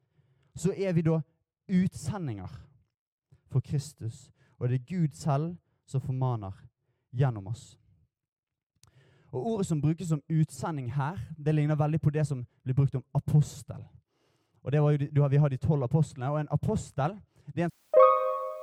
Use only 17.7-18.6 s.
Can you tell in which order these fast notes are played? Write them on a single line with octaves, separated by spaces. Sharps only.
D#5 C5 C#6 D#6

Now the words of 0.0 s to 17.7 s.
Så er vi da utsendinger for Kristus, og det er Gud selv som formaner gjennom oss. Og Ordet som brukes som utsending her, det ligner veldig på det som blir brukt om apostel. Og det var jo, Vi har de tolv apostlene, og en apostel det er en